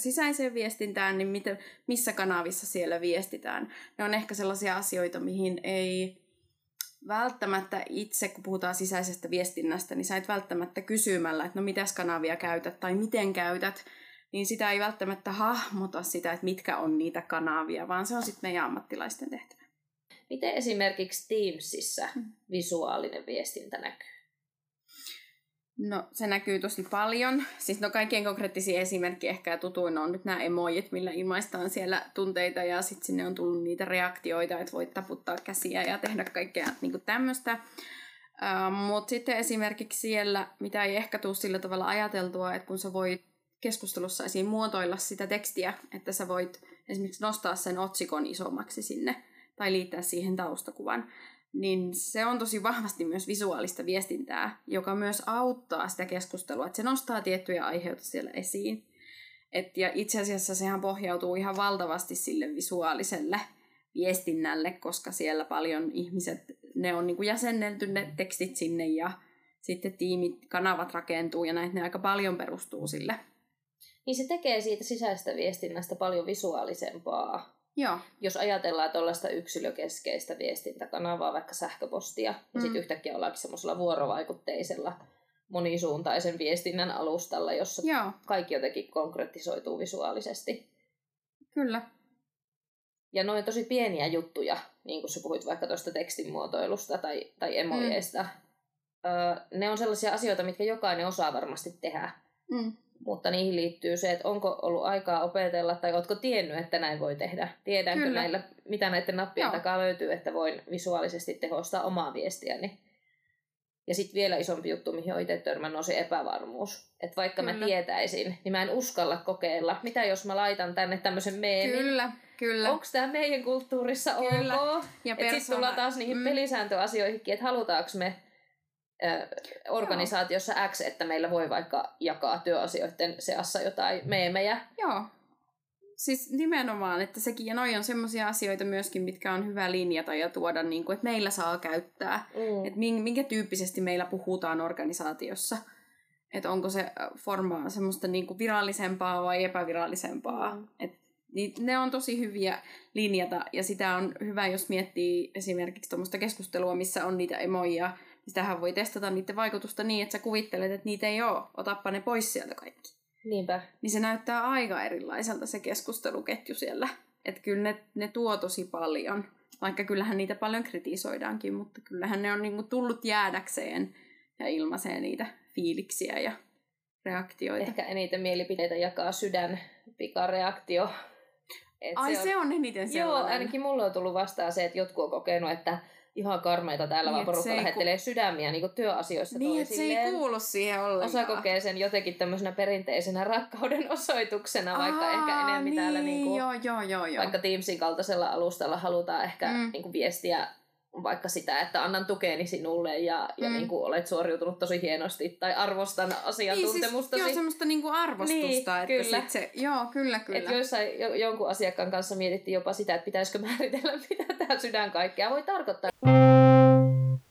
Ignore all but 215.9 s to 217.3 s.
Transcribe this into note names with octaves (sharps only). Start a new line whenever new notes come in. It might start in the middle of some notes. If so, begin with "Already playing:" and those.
C3 C4 C5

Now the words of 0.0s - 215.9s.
sisäiseen viestintään, niin miten, missä kanavissa siellä viestitään. Ne on ehkä sellaisia asioita, mihin ei välttämättä itse, kun puhutaan sisäisestä viestinnästä, niin sä et välttämättä kysymällä, että no mitäs kanavia käytät tai miten käytät, niin sitä ei välttämättä hahmota sitä, että mitkä on niitä kanavia, vaan se on sitten meidän ammattilaisten tehtävä. Miten esimerkiksi Teamsissa hmm. visuaalinen viestintä näkyy? No se näkyy tosi paljon. Siis no kaikkien konkreettisia esimerkkejä ehkä ja tutuin on nyt nämä emojit, millä ilmaistaan siellä tunteita ja sitten sinne on tullut niitä reaktioita, että voit taputtaa käsiä ja tehdä kaikkea niin tämmöistä. Uh, Mutta sitten esimerkiksi siellä, mitä ei ehkä tule sillä tavalla ajateltua, että kun sä voit keskustelussa esiin muotoilla sitä tekstiä, että sä voit esimerkiksi nostaa sen otsikon isommaksi sinne tai liittää siihen taustakuvan, niin se on tosi vahvasti myös visuaalista viestintää, joka myös auttaa sitä keskustelua, että se nostaa tiettyjä aiheita siellä esiin. Et, ja itse asiassa sehän pohjautuu ihan valtavasti sille visuaaliselle viestinnälle, koska siellä paljon ihmiset, ne on niin kuin jäsennelty ne tekstit sinne ja sitten tiimit, kanavat rakentuu ja näitä ne aika paljon perustuu sille. Niin se tekee siitä sisäisestä viestinnästä paljon visuaalisempaa Joo. Jos ajatellaan tuollaista yksilökeskeistä viestintäkanavaa, vaikka sähköpostia, mm. ja sitten yhtäkkiä ollaankin semmoisella vuorovaikutteisella monisuuntaisen viestinnän alustalla, jossa Joo. kaikki jotenkin konkretisoituu visuaalisesti. Kyllä. Ja noin tosi pieniä juttuja, niin kuin sä puhuit vaikka tuosta tekstinmuotoilusta tai, tai emojeista, mm. öö, ne on sellaisia asioita, mitkä jokainen osaa varmasti tehdä. Mm mutta niihin liittyy se, että onko ollut aikaa opetella tai oletko tiennyt, että näin voi tehdä. Tiedänkö Kyllä. näillä, mitä näiden nappien Joo. takaa löytyy, että voin visuaalisesti tehostaa omaa viestiäni. Ja sitten vielä isompi juttu, mihin on itse törmännyt, on se epävarmuus. Että vaikka kyllä. mä tietäisin, niin mä en uskalla kokeilla. Mitä jos mä laitan tänne tämmöisen meemin? Kyllä, kyllä. Onko tämä meidän kulttuurissa kyllä. ok? Ja persona... Sitten tullaan taas niihin mm. pelisääntöasioihinkin, että halutaanko me organisaatiossa Joo. X, että meillä voi vaikka jakaa työasioiden seassa jotain meemejä. Joo. Siis nimenomaan, että sekin ja noi on semmoisia asioita myöskin, mitkä on hyvä linjata ja tuoda, niin kuin, että meillä saa käyttää. Mm. Että minkä tyyppisesti meillä puhutaan organisaatiossa. Että onko se formaa semmoista niin kuin virallisempaa vai epävirallisempaa. Mm. Et ne on tosi hyviä linjata ja sitä on hyvä, jos miettii esimerkiksi tuommoista keskustelua, missä on niitä emoja, Sitähän voi testata niiden vaikutusta niin, että sä kuvittelet, että niitä ei ole. Otappa ne pois sieltä kaikki. Niinpä. Niin se näyttää aika erilaiselta se keskusteluketju siellä. Että kyllä ne, ne tuo tosi paljon. Vaikka kyllähän niitä paljon kritisoidaankin, mutta kyllähän ne on niinku tullut jäädäkseen ja ilmaisee niitä fiiliksiä ja reaktioita. Ehkä eniten mielipiteitä jakaa sydän pikareaktio. Et Ai se on, se on eniten sellainen. Joo, ainakin mulle on tullut vastaan se, että jotkut on kokenut, että ihan karmeita täällä niin, vaan porukka lähettelee ku... sydämiä niin työasioissa Niin, että se ei kuulu siihen ollenkaan. Osa kokee sen jotenkin tämmöisenä perinteisenä rakkauden osoituksena, Aa, vaikka ehkä enemmän niin, täällä niin kuin, joo, joo, joo, joo. vaikka Teamsin kaltaisella alustalla halutaan ehkä mm. niin kuin viestiä vaikka sitä, että annan tukeni sinulle ja, ja mm. niin kuin olet suoriutunut tosi hienosti tai arvostan asiantuntemusta. Niin, siis, joo, semmoista niin kuin arvostusta. Niin, että kyllä. Sit se, joo, kyllä, kyllä. Et joissain, jo, jonkun asiakkaan kanssa mietittiin jopa sitä, että pitäisikö määritellä, mitä tämä sydän kaikkea voi tarkoittaa.